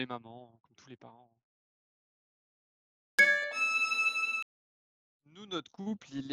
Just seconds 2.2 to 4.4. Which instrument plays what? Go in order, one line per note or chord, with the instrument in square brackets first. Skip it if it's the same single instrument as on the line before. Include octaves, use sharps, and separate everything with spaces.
[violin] D5 [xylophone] G#6 C#7
[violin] E6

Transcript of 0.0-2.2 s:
les mamans, comme tous les parents.